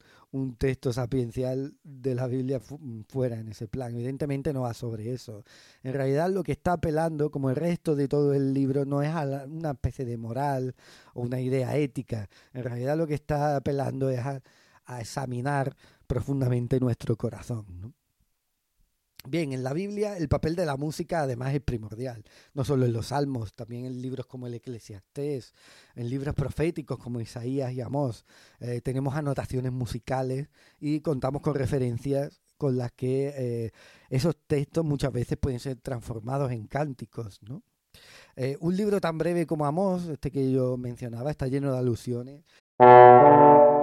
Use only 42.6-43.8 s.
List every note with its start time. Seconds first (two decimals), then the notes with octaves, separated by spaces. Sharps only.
42.80 B2
43.20 D3